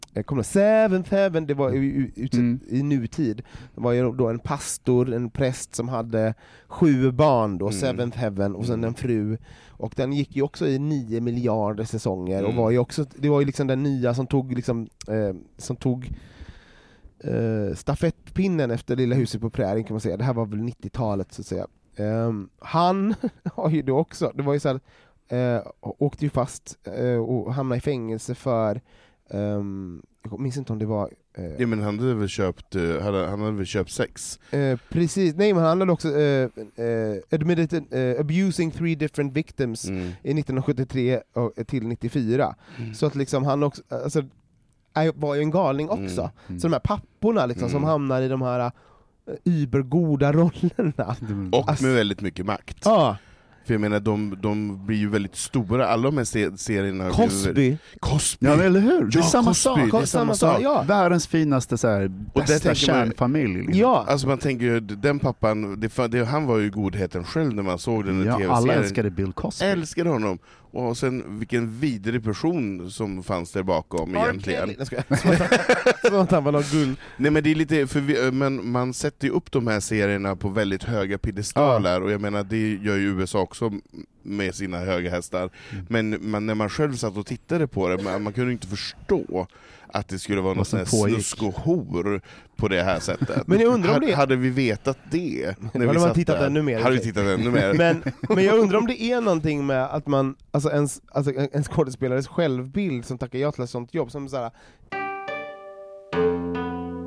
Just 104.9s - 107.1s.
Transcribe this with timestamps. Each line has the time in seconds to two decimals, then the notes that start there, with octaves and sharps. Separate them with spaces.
104.92 G4
105.28 D5
106.13 F2
106.55 B3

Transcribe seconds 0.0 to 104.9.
jag kommer Seventh Heaven, det var u- utsett Mm. i nutid. Det var ju då en pastor, en präst som hade sju barn då, Mm. Seventh Heaven, och sen Mm. en fru. Och den gick ju också i nio miljarder säsonger, och Mm. var ju också, det var ju liksom den nya som tog liksom, eh, som tog eh, stafettpinnen efter Lilla huset på prärien kan man säga, det här var väl 90-talet så att säga. Ehm, han har ju då också, det var ju så här, eh, åkte ju fast eh, och hamnade i fängelse för, ehm, jag minns inte om det var eh, Ja, men han hade väl köpt, eh, hade, han hade väl köpt sex? Eh, precis, nej men han hade också eh, eh, admitted eh, abusing three different victims Mm. i 1973 och, eh, till 94. Mm. Så att liksom han också, alltså, är, var ju en galning också. Mm. Mm. Så de här papporna liksom, som Mm. hamnar i de här eh, übergoda rollerna. Och Alltså- med väldigt mycket makt. Ja, För jag menar, de, de blir ju väldigt stora, alla de här se- serierna... Cosby. Cosby! Ja eller hur, det är Ja, samma Cosby, sak. det är samma sak. Ja. Världens finaste så här, bästa tänker man- kärnfamilj. liksom. ja. Alltså man tänker ju, den pappan, det, det, han var ju godheten själv när man såg den i Ja, alla tv-serien. älskade Bill Cosby. Älskade honom! Och sen vilken vidrig person som fanns där bakom egentligen. Jag skojar. Som att han var guld. Nej men det är lite, för men man sätter ju upp de här serierna på väldigt höga piedestaler, och jag menar det gör ju USA också med sina höga hästar. Mm. Men man, när man själv satt och tittade på det, man, man kunde inte förstå att det skulle vara någon sån här snusk och hor på det här sättet. Men jag undrar om det- Hade vi vetat det, när hade vi man tittat där, ännu mer, hade vi tittat ännu mer. Men, men jag undrar om det är någonting med att man, alltså ens, alltså en en skådespelares självbild som tackar ja till ett sånt jobb, som såhär,